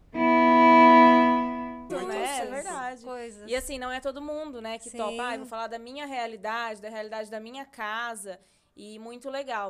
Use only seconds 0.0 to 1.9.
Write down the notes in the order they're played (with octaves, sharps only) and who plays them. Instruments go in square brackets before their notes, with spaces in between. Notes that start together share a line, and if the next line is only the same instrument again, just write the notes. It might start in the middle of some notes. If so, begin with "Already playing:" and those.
[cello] B3 E4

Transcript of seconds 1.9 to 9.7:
muito né? É assunto. verdade. Coisas. E assim, não é todo mundo, né, que Sim. topa, ah, eu vou falar da minha realidade, da realidade da minha casa. E muito legal